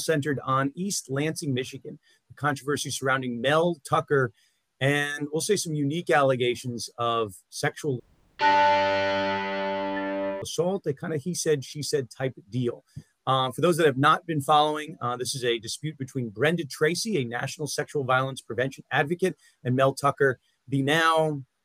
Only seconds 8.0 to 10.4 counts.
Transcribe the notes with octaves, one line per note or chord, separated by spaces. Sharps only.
G3 D4 A5 F#6 A#6
A6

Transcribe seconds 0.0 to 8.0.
centered on East Lansing, Michigan, the controversy surrounding Mel Tucker, and we'll say some unique allegations of sexual